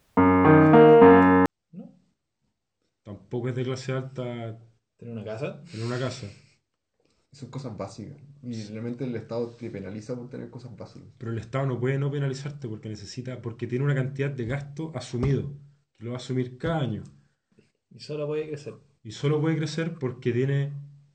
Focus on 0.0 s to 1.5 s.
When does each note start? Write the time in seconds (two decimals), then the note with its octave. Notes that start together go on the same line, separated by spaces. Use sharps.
0.17 F#2
0.45 D#3
0.73 A#3
1.01 F#2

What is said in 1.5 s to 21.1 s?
No. Tampoco es de clase alta ¿Tener una casa? tener una casa. Son cosas básicas. Y realmente el Estado te penaliza por tener cosas básicas. Pero el Estado no puede no penalizarte porque necesita, porque tiene una cantidad de gasto asumido, que lo va a asumir cada año. Y solo puede crecer. Y solo puede crecer porque tiene